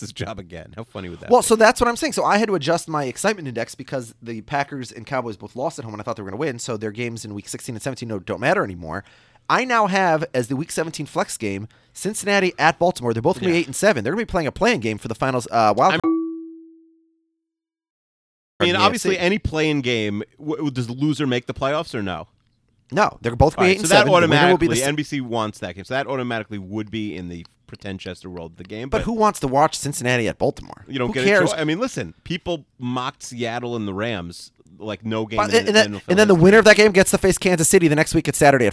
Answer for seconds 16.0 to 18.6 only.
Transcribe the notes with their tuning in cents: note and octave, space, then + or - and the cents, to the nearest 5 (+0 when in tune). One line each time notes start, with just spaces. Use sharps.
E4 -15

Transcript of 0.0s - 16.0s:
his job again? How funny would that? Well, be? so that's what I'm saying. So I had to adjust my excitement index because the Packers and Cowboys both lost at home, and I thought they were going to win. So their games in Week 16 and 17 no, don't matter anymore. I now have as the Week 17 flex game Cincinnati at Baltimore. They're both going to be eight and seven. They're going to be playing a playing game for the finals uh, wild I card